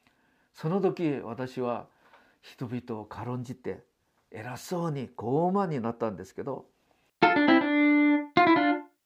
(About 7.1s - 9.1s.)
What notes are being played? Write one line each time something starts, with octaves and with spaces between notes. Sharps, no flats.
F4 A4
D4
C4 E4
D4
F4
E4
D4 F4